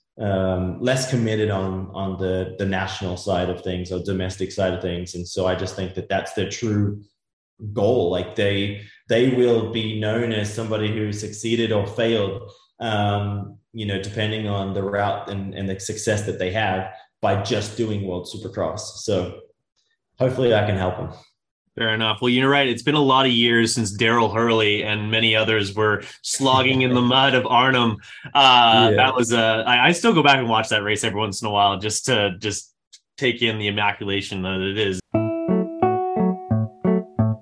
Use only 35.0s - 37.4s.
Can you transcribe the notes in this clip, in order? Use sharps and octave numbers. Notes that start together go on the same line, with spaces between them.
A2 E4
F#3 A3
A2 F#4
F#3 A3
A2
F#3 A3
A2